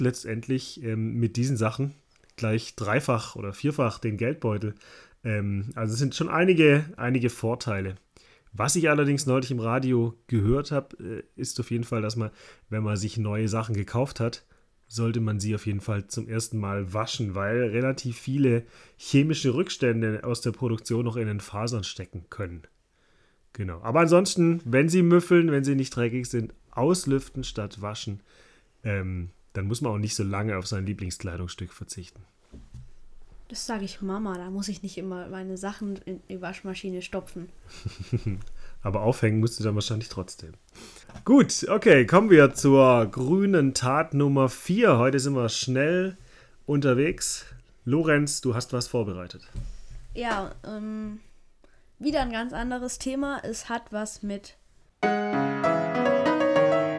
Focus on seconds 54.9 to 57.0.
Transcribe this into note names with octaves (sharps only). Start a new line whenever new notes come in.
G#3 F#5
C#3
E3 E5
B3
C#5
D#4 B4
C#5
D#3 C#5
E5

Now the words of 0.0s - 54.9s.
letztendlich ähm, mit diesen Sachen gleich dreifach oder vierfach den Geldbeutel. Ähm, also es sind schon einige, einige Vorteile. Was ich allerdings neulich im Radio gehört habe, äh, ist auf jeden Fall, dass man, wenn man sich neue Sachen gekauft hat, sollte man sie auf jeden Fall zum ersten Mal waschen, weil relativ viele chemische Rückstände aus der Produktion noch in den Fasern stecken können. Genau. Aber ansonsten, wenn sie müffeln, wenn sie nicht dreckig sind, auslüften statt waschen, ähm, dann muss man auch nicht so lange auf sein Lieblingskleidungsstück verzichten. Das sage ich Mama, da muss ich nicht immer meine Sachen in die Waschmaschine stopfen. Aber aufhängen musst du dann wahrscheinlich trotzdem. Gut, okay, kommen wir zur grünen Tat Nummer 4. Heute sind wir schnell unterwegs. Lorenz, du hast was vorbereitet. Ja, ähm, wieder ein ganz anderes Thema. Es hat was mit